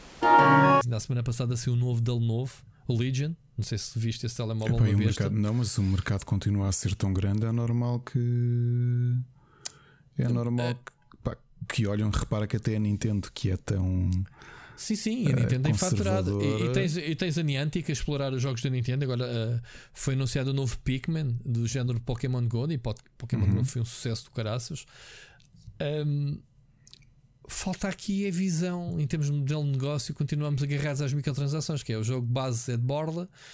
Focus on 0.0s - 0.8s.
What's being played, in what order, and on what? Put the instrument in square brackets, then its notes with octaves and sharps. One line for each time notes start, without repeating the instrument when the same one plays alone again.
[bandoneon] C#4 D#4 [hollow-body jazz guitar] F4 [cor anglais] A#4
[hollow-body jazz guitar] B1 D3 C#4 [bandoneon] D5 C#6
[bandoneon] F#4 C#5 [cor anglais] G#5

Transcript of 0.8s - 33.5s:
Na semana passada saiu um novo dele novo, o Legion. Não sei se viste esse telemóvel Epá, uma mercado, Não, mas o mercado continua a ser tão grande, é normal que. É normal é... que, pá, que olham, repara que até a Nintendo, que é tão. Sim, sim, a eh, Nintendo tem faturado. E, e, tens, e tens a Niantic a explorar os jogos da Nintendo. Agora uh, foi anunciado o novo Pikmin do género Pokémon Go e Pokémon uhum. Go foi um sucesso do caraças. Um, falta aqui a visão em termos de modelo de negócio. Continuamos agarrados às microtransações, que é o jogo base é de borla,